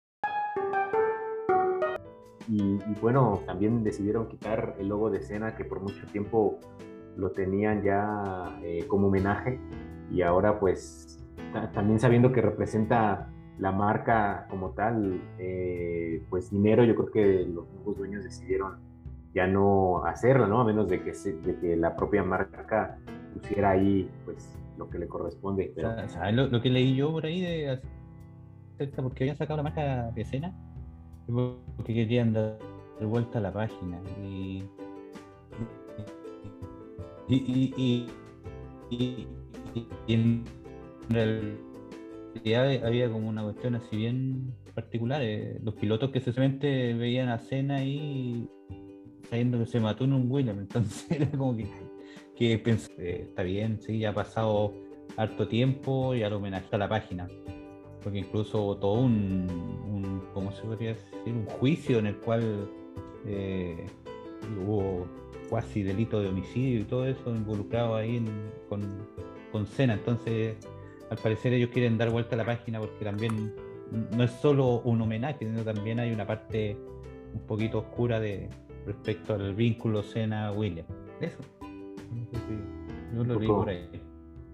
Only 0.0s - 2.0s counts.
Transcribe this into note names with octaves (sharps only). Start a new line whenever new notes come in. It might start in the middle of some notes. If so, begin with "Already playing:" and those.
G#5
G4
G5
A4
F#4
D#5